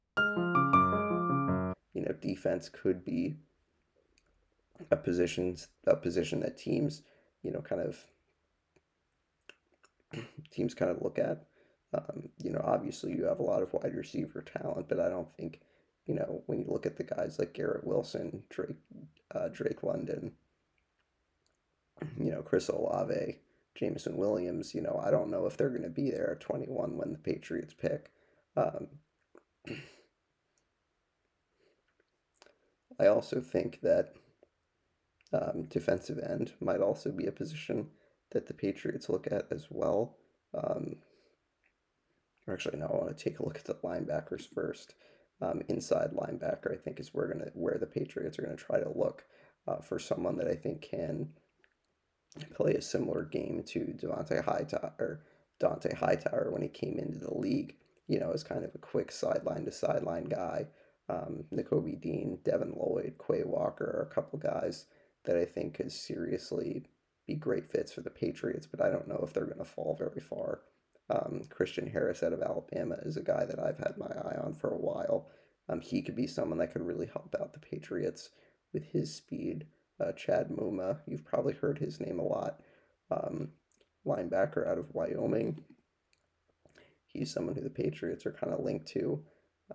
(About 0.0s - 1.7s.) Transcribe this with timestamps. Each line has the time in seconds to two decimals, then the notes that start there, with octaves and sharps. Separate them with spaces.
0.17 G#3 F6
0.36 F3
0.55 C#3 D6
0.73 F#2 D6
0.92 G#3
1.10 F3
1.29 C#3
1.48 F#2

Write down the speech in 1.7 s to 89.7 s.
you know defense could be a positions a position that teams you know kind of teams kind of look at. Um, you know, obviously you have a lot of wide receiver talent, but I don't think you know when you look at the guys like Garrett Wilson, Drake uh, Drake London, you know Chris Olave, Jameson Williams. You know, I don't know if they're going to be there at twenty one when the Patriots pick. Um, I also think that um, defensive end might also be a position that the Patriots look at as well. Um, actually, no, I want to take a look at the linebackers first. Um, inside linebacker, I think, is where gonna where the Patriots are gonna try to look uh, for someone that I think can play a similar game to Devontae Hightower or Dont'a Hightower when he came into the league. You know, as kind of a quick sideline to sideline guy. Um, Nakobe Dean, Devin Lloyd, Quay Walker are a couple guys that I think could seriously be great fits for the Patriots, but I don't know if they're going to fall very far. Um, Christian Harris out of Alabama is a guy that I've had my eye on for a while. Um, he could be someone that could really help out the Patriots with his speed. Uh, Chad Muma, you've probably heard his name a lot. Um, linebacker out of Wyoming. He's someone who the Patriots are kind of linked to.